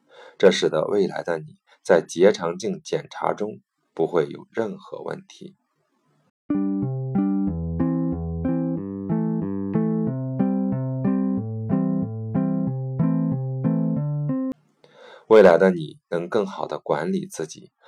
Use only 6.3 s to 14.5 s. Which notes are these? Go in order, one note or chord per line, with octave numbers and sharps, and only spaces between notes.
G3 D4
C3
G3 D4
E2
E3 C4
E2
E3 C4
G2
E3 A3
G2
E3 A3
C3
G3 C4
C3
G3 C4
A2
E3 G3 C4
A2
E3 G3 C4
C3
E3 A3 C4
C3
E3 A3 C4
D3
C4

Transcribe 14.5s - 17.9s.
未来的你能更好的管理自己，